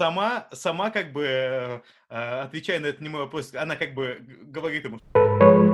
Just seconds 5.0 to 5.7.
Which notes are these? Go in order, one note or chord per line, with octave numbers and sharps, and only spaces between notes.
G#2 A4 B4
F3 G#3 B4 C#5